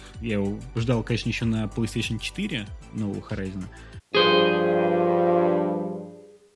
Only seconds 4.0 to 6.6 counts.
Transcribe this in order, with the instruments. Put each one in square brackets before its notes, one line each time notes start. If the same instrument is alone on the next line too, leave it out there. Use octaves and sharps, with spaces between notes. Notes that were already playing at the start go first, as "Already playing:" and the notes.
[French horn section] G2 F3 [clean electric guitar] G#4 C5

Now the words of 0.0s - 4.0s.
я его ждал, конечно, еще на PlayStation 4 нового Horizon.